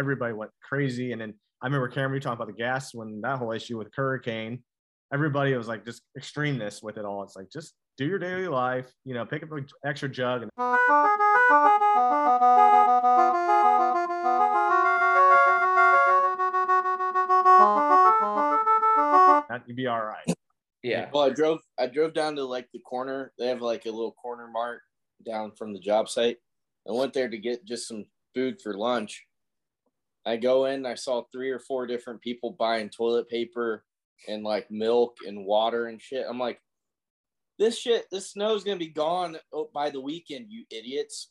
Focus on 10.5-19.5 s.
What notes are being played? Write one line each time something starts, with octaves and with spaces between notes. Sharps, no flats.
B3
B4
D4
G#4
G#4
B4
D4
G#4
G#4
B3
D4
B3
B3
G#4
B3
B3
B3
F4
F4
G#4
B3
F4
F4
F4
B3
G#4
F4
F#4
F5
F#4
C#5
F5
F#4
F#4
F5
C#5
F#4
F#4
F#4
F#4
F#4
F#4
F#4
F#4
F#4
F#4
G#3
D4
F#4
A4
G#3
D4
A4
A4
A4
D4
F#4
D4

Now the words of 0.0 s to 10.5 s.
everybody went crazy. And then I remember Cameron, you talking about the gas when that whole issue with hurricane. Everybody was like just extremeness with it all. It's like just do your daily life, you know, pick up an extra jug, and